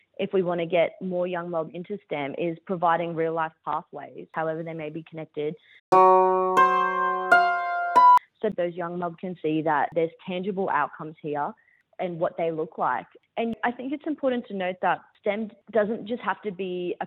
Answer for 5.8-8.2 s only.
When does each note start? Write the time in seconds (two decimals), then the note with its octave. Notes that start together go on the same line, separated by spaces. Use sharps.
5.92 F#3
6.57 C5
7.31 F5
7.96 B5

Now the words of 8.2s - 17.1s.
so those young mob can see that there's tangible outcomes here and what they look like. And I think it's important to note that STEM doesn't just have to be a